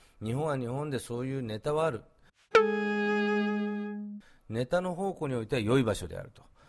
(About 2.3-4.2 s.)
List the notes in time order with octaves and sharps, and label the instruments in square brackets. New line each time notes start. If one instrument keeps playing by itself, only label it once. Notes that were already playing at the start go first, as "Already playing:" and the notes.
[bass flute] G#3 [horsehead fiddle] G#4 [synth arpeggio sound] A4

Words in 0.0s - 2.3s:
日本は日本でそういうネタはある、